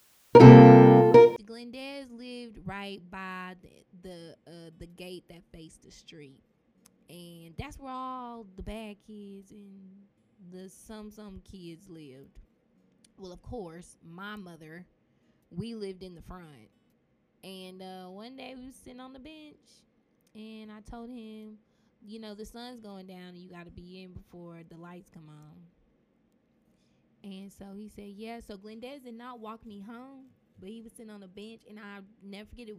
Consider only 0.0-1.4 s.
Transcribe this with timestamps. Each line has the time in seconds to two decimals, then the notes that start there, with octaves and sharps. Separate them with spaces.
0.35 A#4
0.40 C3 G3 A#3 F4 A4
1.14 A#4